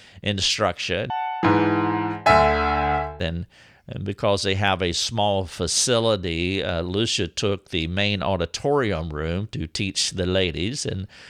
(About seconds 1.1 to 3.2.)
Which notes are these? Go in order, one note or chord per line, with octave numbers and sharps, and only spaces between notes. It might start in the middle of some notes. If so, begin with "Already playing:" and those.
Already playing: F#5 A5
G#2 E3
D2 D3 E5 G#5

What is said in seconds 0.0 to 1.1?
instruction.